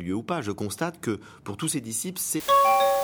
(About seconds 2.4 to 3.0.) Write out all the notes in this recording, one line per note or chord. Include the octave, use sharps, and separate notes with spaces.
C#5 C#6
G5
C#5